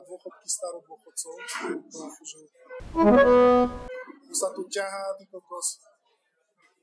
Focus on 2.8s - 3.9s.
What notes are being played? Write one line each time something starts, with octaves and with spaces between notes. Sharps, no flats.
E4
G#3
B3
C#5
B3